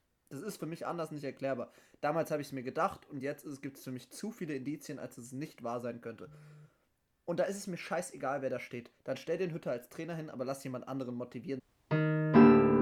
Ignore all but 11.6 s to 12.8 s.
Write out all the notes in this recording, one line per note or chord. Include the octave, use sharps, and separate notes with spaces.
D#3
D2 A2 A#3 D4 G4 E6